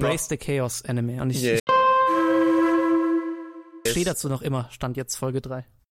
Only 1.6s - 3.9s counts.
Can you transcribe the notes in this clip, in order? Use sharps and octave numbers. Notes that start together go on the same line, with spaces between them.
C5
E4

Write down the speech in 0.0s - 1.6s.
Embrace the Chaos Anime und ich, Yes.